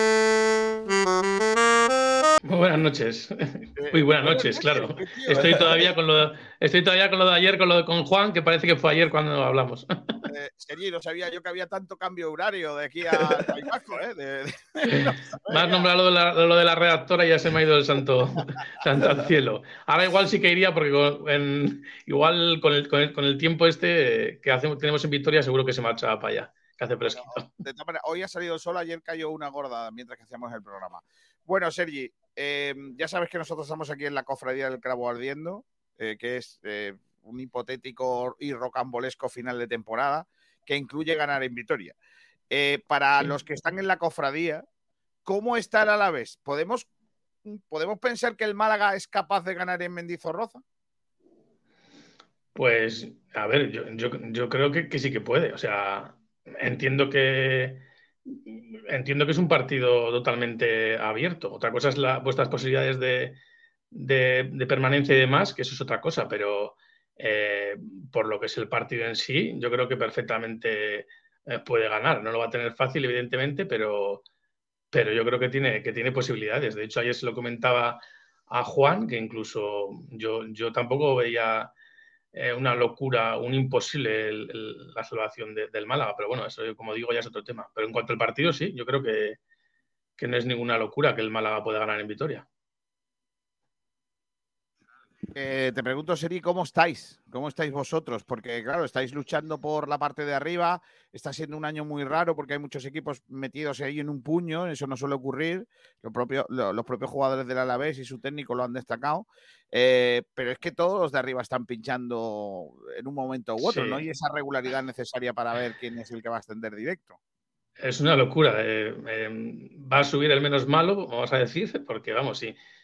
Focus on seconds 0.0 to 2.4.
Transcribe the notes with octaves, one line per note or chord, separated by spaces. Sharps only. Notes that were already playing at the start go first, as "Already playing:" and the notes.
Already playing: A3
G3
F#3
G3
A3
A#3
C4
D#4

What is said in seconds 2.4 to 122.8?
Muy buenas noches. Muy buenas noches, claro. tío. Estoy todavía con lo, estoy todavía con lo de ayer, con lo de con Juan, que parece que fue ayer cuando hablamos. Eh, Sergi, no sabía yo que había tanto cambio horario de aquí al País Vasco, ¿eh? De- has nombrado lo de, la, lo de la redactora y ya se me ha ido el santo, santo al cielo. Ahora igual sí que iría porque con- en- igual con el, con, el, con el tiempo este eh, que hacemos, tenemos en Victoria seguro que se marcha para allá, que hace fresquito. de todas maneras, hoy ha salido el sol, ayer cayó una gorda mientras que hacíamos el programa. Bueno, Sergi, eh, ya sabes que nosotros estamos aquí en la cofradía del Cravo Ardiendo, eh, que es eh, un hipotético y rocambolesco final de temporada que incluye ganar en Vitoria. Eh, para los que están en la cofradía, ¿cómo está el Alavés? ¿Podemos, ¿Podemos pensar que el Málaga es capaz de ganar en Mendizorroza? Pues, a ver, yo, yo, yo creo que, que sí que puede. O sea, entiendo que entiendo que es un partido totalmente abierto. Otra cosa es la, vuestras posibilidades de, de- permanencia y demás, que eso es otra cosa, pero eh, por lo que es el partido en sí, yo creo que perfectamente eh, puede ganar. No lo va a tener fácil, evidentemente, pero, pero yo creo que tiene, que tiene posibilidades. De hecho, ayer se lo comentaba a Juan, que incluso yo, yo tampoco veía eh, una locura, un imposible el- la salvación de- del Málaga, pero bueno, eso como digo ya es otro tema. Pero en cuanto al partido, sí, yo creo que, que no es ninguna locura que el Málaga pueda ganar en Vitoria. Eh, te pregunto, Seri, ¿cómo estáis? ¿Cómo estáis vosotros? Porque, claro, estáis luchando por la parte de arriba. Está siendo un año muy raro porque hay muchos equipos metidos ahí en un puño. Eso no suele ocurrir. Lo propio- lo- los propios jugadores del Alavés y su técnico lo han destacado. Eh, pero es que todos los de arriba están pinchando en un momento u otro. Sí. No hay esa regularidad necesaria para ver quién es el que va a ascender directo. Es una locura. eh, va a subir el menos malo, vamos a decir, porque vamos, si